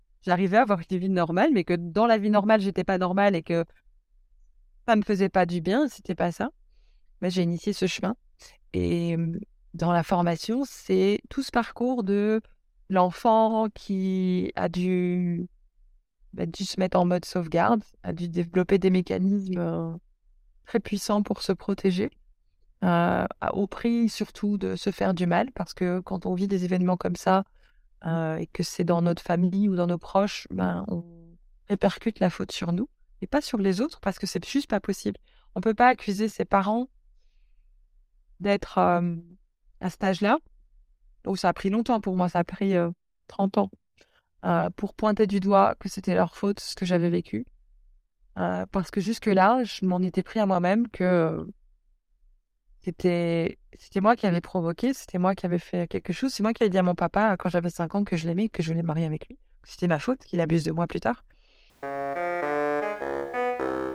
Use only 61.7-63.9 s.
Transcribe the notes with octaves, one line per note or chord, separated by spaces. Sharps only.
C#3
F3
D3
G#3
C#2
B3
C2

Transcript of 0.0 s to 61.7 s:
j'arrivais à avoir une vie normale, mais que dans la vie normale, j'étais pas normale et que ça me faisait pas du bien, c'était pas ça. Bah, j'ai initié ce chemin. Et dans la formation, c'est tout ce parcours de l'enfant qui a dû, a dû se mettre en mode sauvegarde, a dû développer des mécanismes euh, très puissants pour se protéger, euh, au prix surtout de se faire du mal, parce que quand on vit des événements comme ça euh, et que c'est dans notre famille ou dans nos proches, ben on répercute la faute sur nous et pas sur les autres, parce que c'est juste pas possible. On peut pas accuser ses parents d'être euh, à cet âge-là donc ça a pris longtemps pour moi, ça a pris 30 euh, ans euh, pour pointer du doigt que c'était leur faute ce que j'avais vécu. Euh, parce que jusque-là, je m'en étais pris à moi-même que c'était c'était moi qui avais provoqué, c'était moi qui avais fait quelque chose, c'est moi qui avais dit à mon papa quand j'avais 5 ans que je l'aimais, que je voulais marier avec lui. C'était ma faute qu'il abuse de moi plus tard.